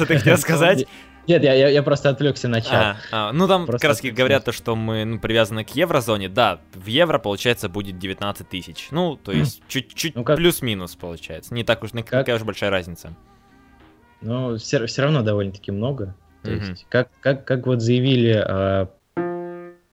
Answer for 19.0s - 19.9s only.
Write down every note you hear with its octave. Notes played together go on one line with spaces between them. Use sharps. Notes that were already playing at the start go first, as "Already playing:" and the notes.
F3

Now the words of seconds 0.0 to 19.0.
ты хотел сказать? Нет, я, я, я просто отвлекся на чат. А, а, ну, там просто как раз говорят то, что мы ну, привязаны к еврозоне. Да, в евро, получается, будет 19 тысяч. Ну, то есть, чуть-чуть ну, как... плюс-минус, получается. Не так уж, не как... такая уж большая разница. Ну, все, все равно довольно-таки много. То mm-hmm. есть, как, как, как вот заявили э,